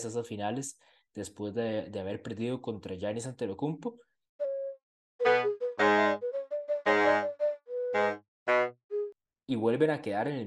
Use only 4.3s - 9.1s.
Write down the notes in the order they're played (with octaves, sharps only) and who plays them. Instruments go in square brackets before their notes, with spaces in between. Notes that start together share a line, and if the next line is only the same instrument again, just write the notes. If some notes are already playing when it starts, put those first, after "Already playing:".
[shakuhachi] D5
C#5
B4
[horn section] B2 B3 [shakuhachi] A4
[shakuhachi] G#4
B4
[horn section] G#2 G#3 [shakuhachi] C#5
[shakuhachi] E5
D5
B4
C#5
D5
D5
[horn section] G#2 G#3 [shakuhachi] C#5
[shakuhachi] D5
D5
D5
B4
[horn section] G#2 G#3
B2
[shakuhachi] G#4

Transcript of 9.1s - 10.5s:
y vuelven a quedar en el